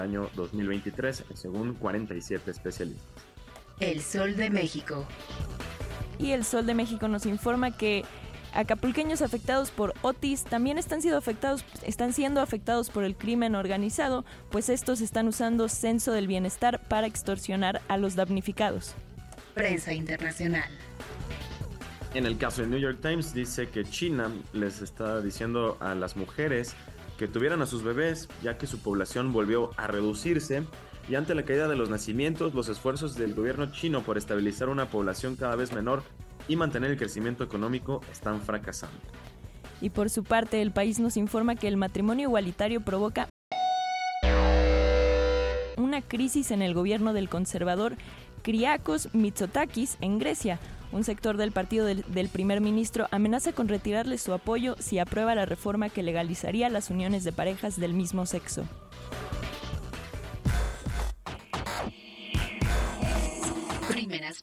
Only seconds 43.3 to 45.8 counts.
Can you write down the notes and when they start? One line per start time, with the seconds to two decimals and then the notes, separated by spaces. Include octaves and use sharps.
43.52 F#5
44.23 B1 B4 D5